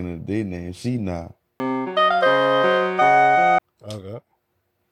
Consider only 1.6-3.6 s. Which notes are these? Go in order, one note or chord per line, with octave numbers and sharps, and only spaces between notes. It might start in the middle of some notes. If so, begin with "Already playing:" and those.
Already playing: C3
F#3
D#5
F5
C#3 C5 D#5
F#3
C#3 D#5 F#5
F3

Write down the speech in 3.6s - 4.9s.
Okay.